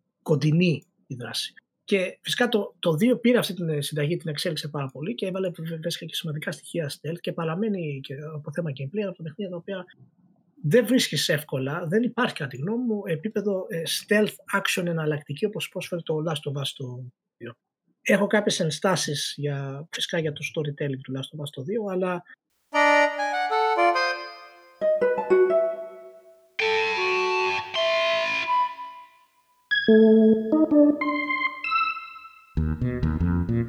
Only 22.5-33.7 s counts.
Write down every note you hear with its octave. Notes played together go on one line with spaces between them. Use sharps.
D4 D5 D#5 A#5
G#5
F#5
A4 F#5
F4 D5
C5 C6 D#6
D#5
B4
A5
F#4
E5
A4 G5 A5
F#4
E4 E5 C6
B5
G#6
A3
D#4
D4
C6
E6
D#2
B2
D#2
F2
A#2